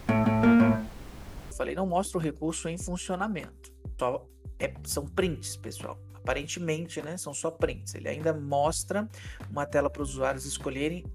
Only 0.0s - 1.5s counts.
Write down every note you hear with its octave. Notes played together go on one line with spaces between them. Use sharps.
A2
A2
A#3
A2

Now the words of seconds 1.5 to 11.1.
falei não mostram o recurso em funcionamento. Só é, são prints, pessoal. Aparentemente, né? São só prints. Ele ainda mostra uma tela para os usuários escolherem